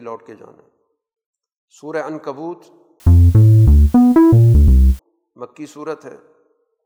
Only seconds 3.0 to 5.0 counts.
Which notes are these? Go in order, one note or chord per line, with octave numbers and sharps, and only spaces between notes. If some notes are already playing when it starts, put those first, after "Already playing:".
F2
A2
D2
B3
E4
A#2
D2
C2